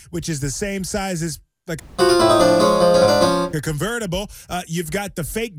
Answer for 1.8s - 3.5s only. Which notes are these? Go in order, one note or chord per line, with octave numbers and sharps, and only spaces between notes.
F3 F#4
F4
A2 E4
D#4
F3 D4
G#3 C#4
F3
C#4
G#2
D4
F3 C#4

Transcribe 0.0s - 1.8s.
which is the same size as like